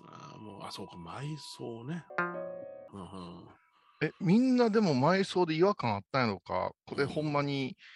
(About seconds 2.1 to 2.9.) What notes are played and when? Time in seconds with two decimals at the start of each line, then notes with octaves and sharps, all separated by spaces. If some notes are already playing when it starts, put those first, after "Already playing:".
Already playing: F#4 C5 D5
2.18 F3
2.34 C#5 D#5